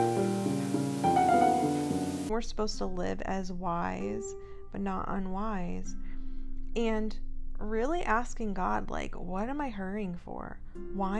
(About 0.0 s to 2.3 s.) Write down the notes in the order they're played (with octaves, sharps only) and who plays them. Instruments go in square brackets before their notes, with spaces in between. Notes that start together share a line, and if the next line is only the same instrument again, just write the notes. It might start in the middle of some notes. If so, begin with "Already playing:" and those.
Already playing: [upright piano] A#2 G5
G3
C#3
C#3
F2 G5
F#5
B3 F5
F#5
D3
F#2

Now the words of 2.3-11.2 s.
we're supposed to live as wise but not unwise, and really asking God, like, what am I hurrying for? Why